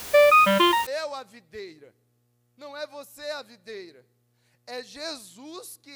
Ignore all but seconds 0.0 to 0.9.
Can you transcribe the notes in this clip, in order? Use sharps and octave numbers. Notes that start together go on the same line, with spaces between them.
D5
D#6
G3
F4
A#5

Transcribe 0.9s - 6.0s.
eu a videira. Não é você a videira. É Jesus que